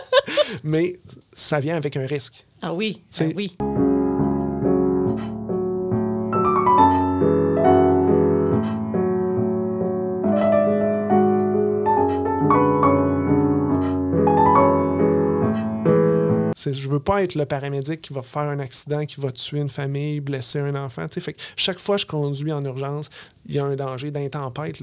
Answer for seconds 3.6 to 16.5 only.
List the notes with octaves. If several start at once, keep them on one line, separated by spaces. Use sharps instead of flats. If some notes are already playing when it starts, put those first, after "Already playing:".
Already playing: C#2 G#4 G#5
C#3 F#3
C#2
C#3 F#3
A2
F#3
A2
F#3 E6
D6
C#6
B5
F#2 A4 A5
E3 G#3
E5
F#2 F#4 F#5
E3 G#3
A2
F#3
A2
F#3
G#2 E5
D5
E5
D5
G#3
E5
G#2 F#4 F#5
G#3
A5
F#2 G#4 G#5
A4 A5
D3 G#3
C#6
B4 B5
F#2 C#5 C#6
D3 G#3
F#2
E3 G#3
G#5
A5
B5
F#2 C#5 C#6
E3 G#3
A2
E3 G#3
A2